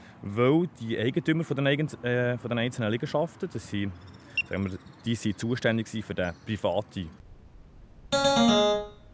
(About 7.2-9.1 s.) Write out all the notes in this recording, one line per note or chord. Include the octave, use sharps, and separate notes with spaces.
C#4
C#4
A#3
G#3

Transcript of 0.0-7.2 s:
weil die Eigentümer von den, äh, von den einzelnen Liegenschaften, das sind, sagen wir, die sind zuständig für den privaten